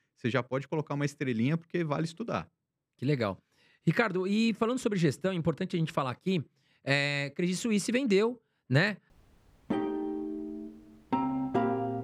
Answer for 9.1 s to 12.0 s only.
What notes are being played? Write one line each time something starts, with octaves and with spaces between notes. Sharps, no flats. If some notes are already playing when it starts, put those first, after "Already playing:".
A3 D#4 G4 G5
C#2 C4 A#5
A#2 A#3 C4 G4 F5 B5